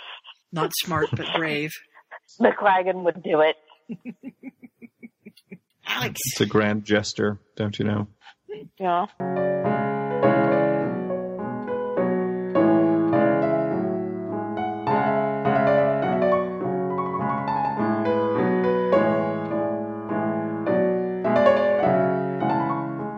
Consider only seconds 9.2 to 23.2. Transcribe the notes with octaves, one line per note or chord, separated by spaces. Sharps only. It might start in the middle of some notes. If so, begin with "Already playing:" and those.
Already playing: C#3 F#3
D5
C#3 G#3
B4
C#3 E3 G#3 C#5
C#5
D5
B2 F#3
C#5
B2 G#3
B4
B2 F#3 C#5
A2 E3 G#3 C#5
C#3 E3 G#3 D5
E5
A2 F#3
A2 G#3
F#5
C#3 G#3 A5
F#5
E5
C#3 G#3 F#5
E5
D5
E5
B2 F#3 F#5
E5
D5
C#6
C#3 F#3
B5
C#6
B5
C#6
C#3 G#3 B5
C#6
B5
A5
G#5
A5
A2 G#3
B4
B2 F#3
B4
A2 E3 G#3 C#5
A2 G#3 D5
A2 E3 G#3
B2 F#3 D5
B2 G#3 E5
D5
C#5
D5
F#5
C#3 F#3 E5
C#3 E3 G#3 F#5
A5
B5
C#6
G#3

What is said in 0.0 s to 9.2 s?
Not smart, but brave. McLaggen would do it. Alex. It's a grand gesture, don't you know? Yeah.